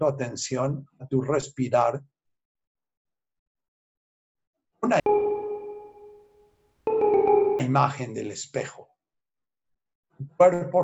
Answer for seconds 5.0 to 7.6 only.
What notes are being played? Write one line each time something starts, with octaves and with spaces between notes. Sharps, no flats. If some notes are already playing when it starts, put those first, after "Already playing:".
G#4
A4
G#4
G4
G#4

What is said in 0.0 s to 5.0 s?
atención a tu respirar. Una